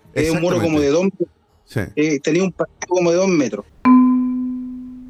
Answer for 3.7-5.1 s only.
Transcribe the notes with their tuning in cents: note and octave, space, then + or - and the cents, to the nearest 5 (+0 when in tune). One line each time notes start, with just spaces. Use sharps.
B3 +35